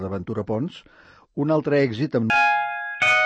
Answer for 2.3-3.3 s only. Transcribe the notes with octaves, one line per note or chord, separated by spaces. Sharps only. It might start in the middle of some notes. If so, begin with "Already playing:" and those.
Already playing: F5 G#5
D#5 F#5